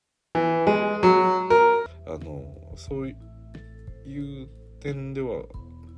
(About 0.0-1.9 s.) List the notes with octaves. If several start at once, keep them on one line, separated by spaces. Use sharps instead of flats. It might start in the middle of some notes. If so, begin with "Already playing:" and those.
E3
G#3
F#3
A#4